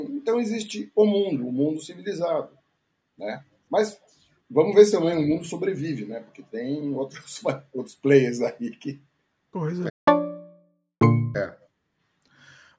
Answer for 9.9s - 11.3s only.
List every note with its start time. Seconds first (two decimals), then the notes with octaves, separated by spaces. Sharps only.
10.07 F3 D4 C#5 D5
11.01 A#2 D3 C6 C#7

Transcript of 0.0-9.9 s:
Então existe o mundo, o mundo civilizado, né? Mas Vamos ver se também o mundo sobrevive, né? Porque tem outros, outros players aí que. Pois é.